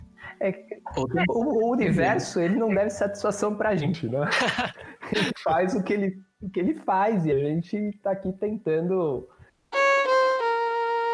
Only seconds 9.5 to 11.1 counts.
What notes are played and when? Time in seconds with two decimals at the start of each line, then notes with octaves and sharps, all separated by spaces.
9.74 C#5
10.08 C5
10.43 A#4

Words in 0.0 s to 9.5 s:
é, é, o, o, universo ele não deve satisfação pra gente, né? Ele faz o que ele, o que ele faz e a gente tá aqui tentando